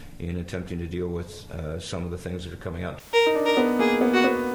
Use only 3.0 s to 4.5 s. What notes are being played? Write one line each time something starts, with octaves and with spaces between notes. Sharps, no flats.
A#4
D#4
D4
A#4
B3
A#3 G#4
B3
F#4
B3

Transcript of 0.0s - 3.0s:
in attempting to deal with uh, some of the things that are coming out in